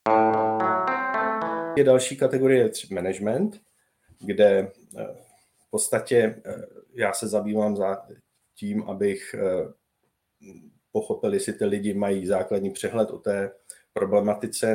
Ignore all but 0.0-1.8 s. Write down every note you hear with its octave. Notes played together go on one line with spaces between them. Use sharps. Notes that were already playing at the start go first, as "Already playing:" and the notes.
A2
A2
F#3
C4
A3
E3